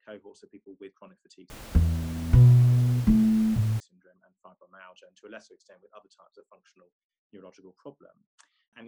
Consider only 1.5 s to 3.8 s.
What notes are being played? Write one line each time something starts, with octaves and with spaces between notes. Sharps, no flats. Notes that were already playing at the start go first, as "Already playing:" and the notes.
E2
B2
A3 E4
A2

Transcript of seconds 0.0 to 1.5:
cohorts of people with chronic fatigue